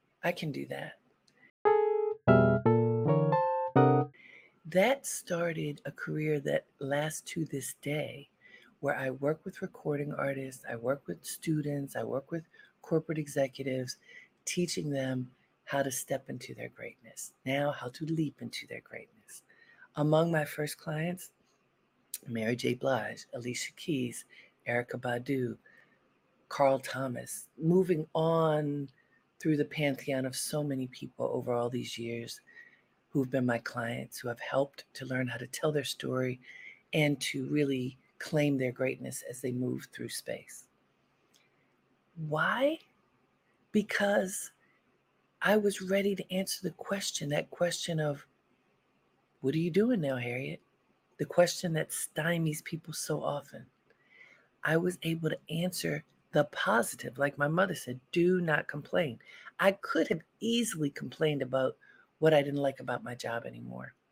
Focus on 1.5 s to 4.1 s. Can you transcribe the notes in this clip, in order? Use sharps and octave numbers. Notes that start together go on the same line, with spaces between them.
G#4 A4
F2 B2 G3 G#4 E5 F6
A#2 A4
D3 E3 A#4 C#5
C5 A5
C3 D4 A4 A#4 F#5 D#6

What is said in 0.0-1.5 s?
I can do that.